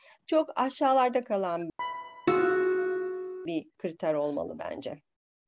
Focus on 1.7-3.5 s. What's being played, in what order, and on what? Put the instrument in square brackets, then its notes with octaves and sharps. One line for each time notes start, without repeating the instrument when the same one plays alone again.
[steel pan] B5
[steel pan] F4 G#4 E6 [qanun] F#4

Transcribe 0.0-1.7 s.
çok aşağılarda kalan